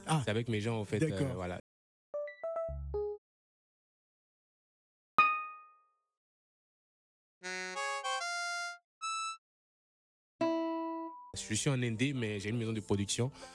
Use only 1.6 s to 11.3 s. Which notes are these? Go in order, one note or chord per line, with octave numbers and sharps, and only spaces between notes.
D5
B6
E5
E5
C#2
G#4
D#6
F#3
G#4 C#5
C5 G5 C#6
F5
E6
E4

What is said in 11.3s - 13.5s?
Je suis un indé, mais j'ai une maison de production